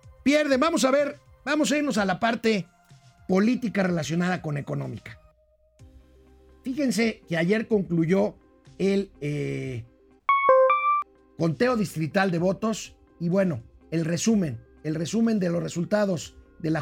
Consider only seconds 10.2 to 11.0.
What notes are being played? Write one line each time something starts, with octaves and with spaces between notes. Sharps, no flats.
C#6
C5
D6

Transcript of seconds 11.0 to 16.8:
conteo distrital de votos y bueno, el resumen, el resumen de los resultados de la